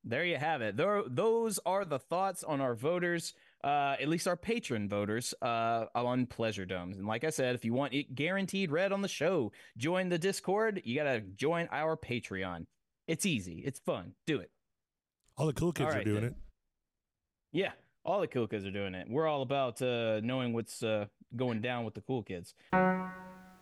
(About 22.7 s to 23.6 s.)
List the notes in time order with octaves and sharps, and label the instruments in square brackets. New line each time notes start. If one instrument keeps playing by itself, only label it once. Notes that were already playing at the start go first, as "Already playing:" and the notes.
[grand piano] F#3